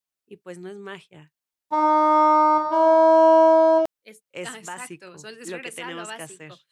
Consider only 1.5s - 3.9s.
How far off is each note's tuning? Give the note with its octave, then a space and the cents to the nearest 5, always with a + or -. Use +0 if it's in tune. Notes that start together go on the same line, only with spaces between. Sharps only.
D#4 -25
E4 -40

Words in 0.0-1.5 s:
y pues no es magia.